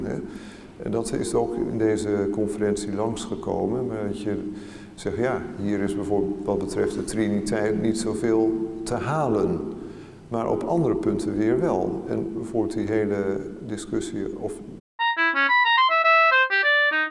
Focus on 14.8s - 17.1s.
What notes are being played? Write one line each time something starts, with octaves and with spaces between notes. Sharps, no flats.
A#5
E4
C#4
B5
A#5
C6
E5
E5
C5
G4
D5
D#4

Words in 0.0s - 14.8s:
Hè. En dat is ook in deze conferentie langsgekomen. Maar dat je zegt, ja, hier is bijvoorbeeld wat betreft de Triniteit niet zoveel te halen. Maar op andere punten weer wel. En bijvoorbeeld die hele discussie, of